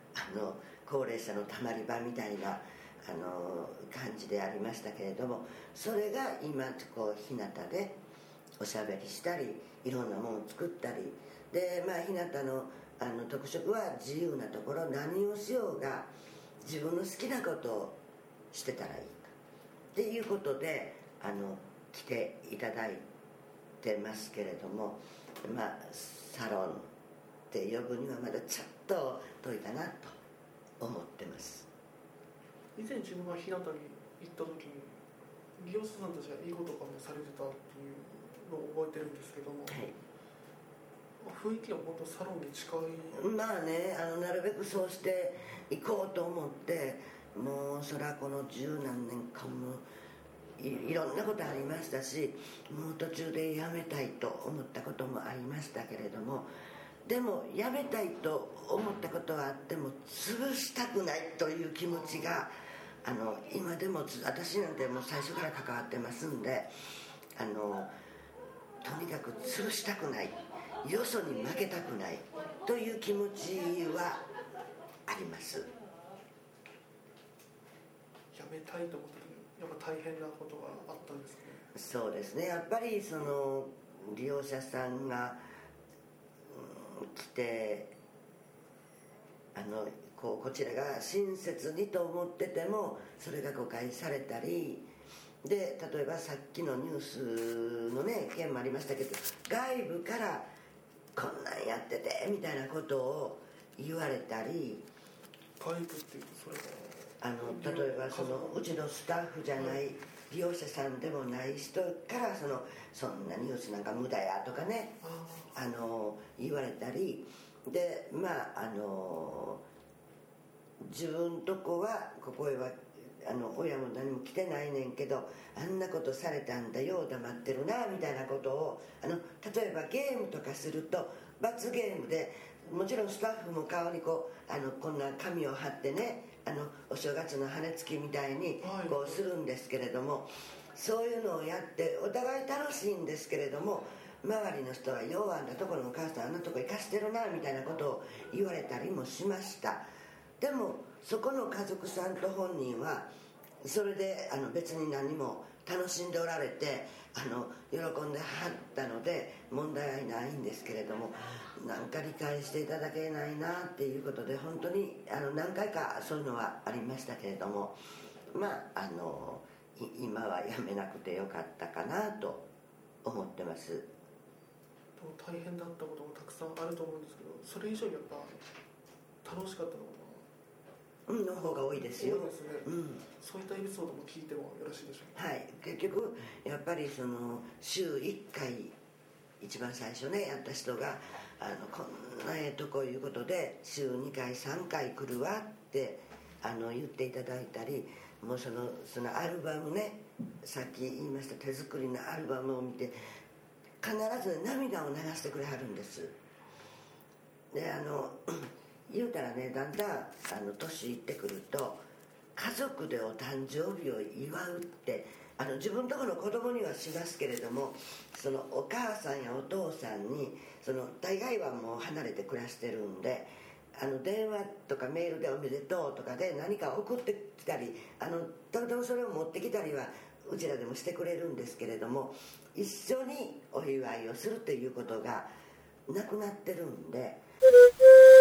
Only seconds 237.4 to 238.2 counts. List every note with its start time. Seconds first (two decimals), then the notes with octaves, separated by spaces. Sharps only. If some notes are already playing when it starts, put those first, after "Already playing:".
237.43 C5
237.52 B4
237.81 C5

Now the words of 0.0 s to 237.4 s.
あの高齢者のたまり場みたいなあの感じでありましたけれどもそれが今こう日向でおしゃべりしたりいろんなものを作ったりでまあ日向のあの特色は自由なところ何をしようが自分の好きなことをしてたらいい。っていうことであの来ていただいてますけれどもまあサロンって呼ぶにはまだちょっと遠いかなと思ってます。以前自分が日向に行った時に利用者さんたちがいいことかもされてたっていうのを覚えてるんですけども、はい。雰囲気は本当サロンに近い。まあねあのなるべくそうして行こうと思ってもうそれはこの十何年間もいいろんなことありましたしもう途中で辞めたいと思ったこともありましたけれどもでも辞めたいと思ったことはあっても潰したくないという気持ちがあの今でも私なんてもう最初から関わってますんであのとにかく潰したくないよそに負けたくないという気持ちはあります。辞めたいと思った時やっぱ大変なことがあったんですね？そうですね。やっぱりその利用者さんが、うん、来てあのこうこちらが親切にと思っててもそれが誤解されたりで例えばさっきのニュースのね件もありましたけど外部からこんなんやっててみたいなことを言われたり。外部っていうそれは？あの例えばそのうちのスタッフじゃない利用者さんでもない人からそのそんなニュースなんか無駄やとかねあの言われたりでまああの自分とこはここへはあの親も何も来てないねんけどあんなことされたんだよ黙ってるなみたいなことをあの例えばゲームとかすると罰ゲームでもちろんスタッフも顔にこうあのこんな紙を貼ってねあのお正月の羽根つきみたいにこうするんですけれども、そういうのをやってお互い楽しいんですけれども周りの人は「ようあんなところのお母さんあんなとこ行かしてるな」みたいなことを言われたりもしました。でもそこの家族さんと本人はそれであの別に何も楽しんでおられてあの喜んではったので問題はないんですけれどもなんか理解していただけないなっていうことで本当にあの何回かそういうのはありましたけれどもまああの今はやめなくてよかったかなと思ってます。大変だったこともたくさんあると思うんですけどそれ以上にやっぱ楽しかったのはの方が多いですよ。そうですね、うん、そういったエピソードも聞いてもよろしいでしょうか？はい。結局やっぱりその週1回 一番最初ねやった人が あのこんなええとこいうことで週2回3回来るわって あの言っていただいたりもうそのそのアルバムねさっき言いました手作りのアルバムを見て必ず、ね、涙を流してくれはるんです。であの言うたらねだんだんあの年いってくると家族でお誕生日を祝うってあの自分のところの子供にはしますけれどもそのお母さんやお父さんにその大概はもう離れて暮らしてるんであの電話とかメールで「おめでとう」とかで何か送ってきたりあのたまたまそれを持ってきたりはうちらでもしてくれるんですけれども一緒にお祝いをするっていうことがなくなってるんで